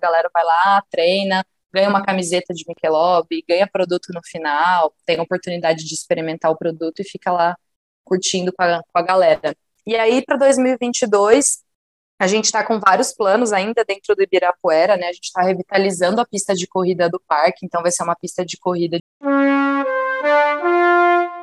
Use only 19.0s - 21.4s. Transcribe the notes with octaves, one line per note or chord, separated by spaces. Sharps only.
C#4
C5
D4
F4